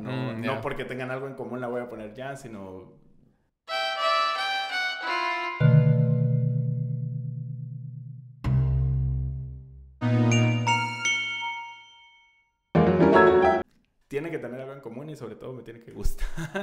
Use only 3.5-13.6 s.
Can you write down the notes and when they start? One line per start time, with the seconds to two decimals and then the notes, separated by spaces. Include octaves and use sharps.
3.68 E5 G5
3.97 D5 E5
4.37 G5
4.71 F#5
5.02 E4 F4
5.60 B2 D3 D#3 A3
8.44 C2
10.01 A#2 B3 D#4
10.32 D7 F7
10.67 A#5 F6 C#7 F7
11.05 C#7 G7
12.75 E2 G#3 A#3
12.87 F#3
12.99 E3 G3 C#4 A#4
13.12 A3 F#4 C#5 A#5 E6 G#6
13.27 F#4
13.42 E5 G5